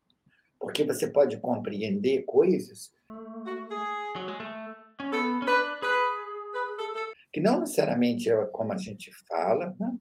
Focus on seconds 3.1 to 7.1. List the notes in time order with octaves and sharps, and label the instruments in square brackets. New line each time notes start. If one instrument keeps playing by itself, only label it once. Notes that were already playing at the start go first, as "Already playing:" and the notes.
Already playing: [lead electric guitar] A3
[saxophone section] F#4
G#4
[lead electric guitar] F#3
G#3
A3
C#4
[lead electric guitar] B3 [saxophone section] A4
[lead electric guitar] C#4
[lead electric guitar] D4 [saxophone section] B4
[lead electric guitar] G#4 [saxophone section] B4
[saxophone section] B4
A4
A4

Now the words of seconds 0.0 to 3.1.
porque você pode compreender coisas